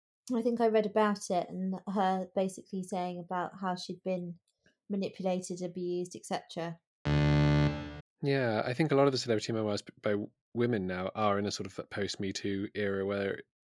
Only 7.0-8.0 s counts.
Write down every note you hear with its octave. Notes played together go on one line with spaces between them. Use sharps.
D2